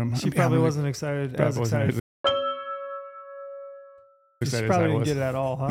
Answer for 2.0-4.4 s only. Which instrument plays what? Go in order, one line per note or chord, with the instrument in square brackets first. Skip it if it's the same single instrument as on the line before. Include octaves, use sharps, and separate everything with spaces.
[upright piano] C#5 E6 G7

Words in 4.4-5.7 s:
as She excited as probably didn't get it at all, huh?